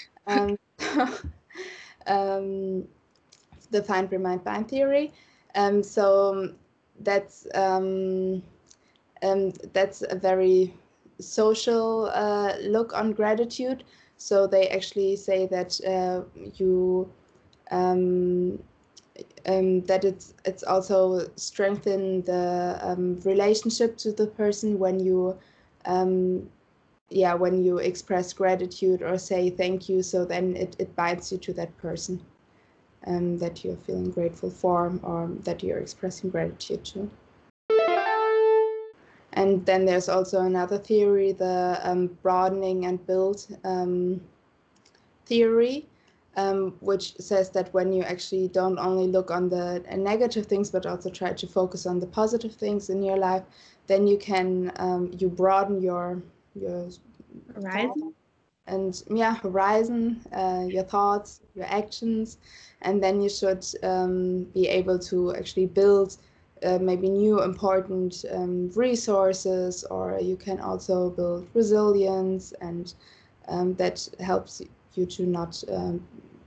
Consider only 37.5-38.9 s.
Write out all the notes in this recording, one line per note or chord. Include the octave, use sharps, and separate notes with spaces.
A4
E5
F4
G4
A4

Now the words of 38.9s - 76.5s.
And then there's also another theory, the um, broadening and build theory, um, which says that when you actually don't only look on the negative things, but also try to focus on the positive things in your life, then you can um, you broaden your your Horizon? and yeah horizon, uh, your thoughts, your actions, and then you should um, be able to actually build uh, maybe new important um, resources, or you can also build resilience, and um, that helps you to not um,